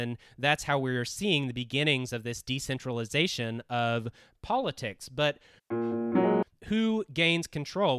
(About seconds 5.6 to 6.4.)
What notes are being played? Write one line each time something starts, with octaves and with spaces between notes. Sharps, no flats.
A#2
A#2
A#2 F#3
G#3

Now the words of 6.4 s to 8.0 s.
who gains control?